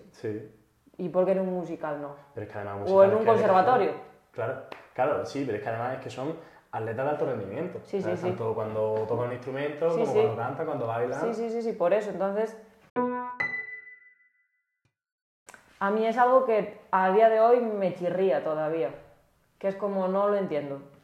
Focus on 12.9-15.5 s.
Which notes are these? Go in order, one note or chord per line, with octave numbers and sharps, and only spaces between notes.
B3
B6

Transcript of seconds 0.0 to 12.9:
Sí. ¿Y por qué en un musical no? Pero es que además O musicales en un que conservatorio. Claro, claro, sí, pero es que además es que son atletas de alto rendimiento. Sí, sí, ¿sabes? sí. Tanto cuando tocan un instrumento, como cuando cantan, cuando bailan. Sí, sí, sí, sí, por eso. Entonces,